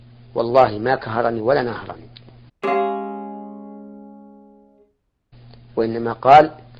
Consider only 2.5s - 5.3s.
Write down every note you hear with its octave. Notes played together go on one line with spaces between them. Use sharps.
G#3 C#4 G4 G#4 F5